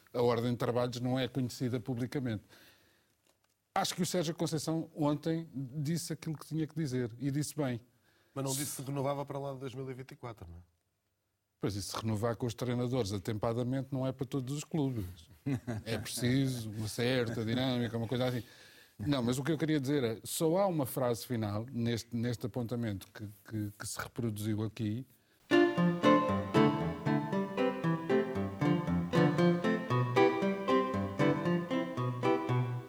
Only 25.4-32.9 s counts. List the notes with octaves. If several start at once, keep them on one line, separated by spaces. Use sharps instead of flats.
D4 F4
F3
A3 D4 A4 C5
G2
D3 A3 E4 A4
E2
D3 A3 E4
G3
C4 G4 B4
E3
A3 C4 G4
G2
D3 F3
F2
D3 F3 B3
F3
A3 C4
B2
B3 E4 G4
G3
C4 G4 C5
G2
D3 G3 B3 E4
F3
C4 E4
B2
B3 E4 G4
B2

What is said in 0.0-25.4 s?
a ordem de trabalhos não é conhecida publicamente. Acho que o Sérgio Conceição ontem disse aquilo que tinha que dizer e disse bem. Mas não disse que renovava para lá de 2024, não é? Pois isso, renovar com os treinadores atempadamente não é para todos os clubes. É preciso uma certa dinâmica, uma coisa assim. Não, mas o que eu queria dizer é, só há uma frase final neste, neste apontamento que, que, que se reproduziu aqui,